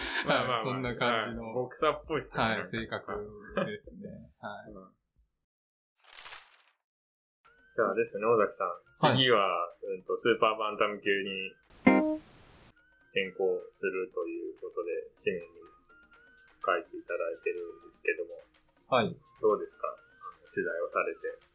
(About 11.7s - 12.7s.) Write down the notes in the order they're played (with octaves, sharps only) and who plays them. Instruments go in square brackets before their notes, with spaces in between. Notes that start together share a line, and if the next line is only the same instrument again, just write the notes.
[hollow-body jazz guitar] G3 C4 F4 A#4 [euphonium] D#4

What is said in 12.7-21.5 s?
転向するということで、紙面に書いていただいてるんですけども、はい。どうですか？取材をされて、